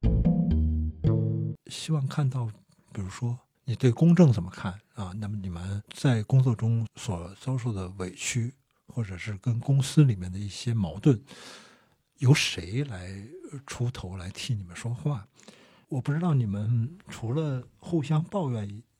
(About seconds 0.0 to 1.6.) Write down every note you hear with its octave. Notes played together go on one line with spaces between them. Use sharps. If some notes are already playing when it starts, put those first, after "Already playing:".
F1 A#1 A2 E3
E3 F3 G3 A#3
D#2
A2 D#3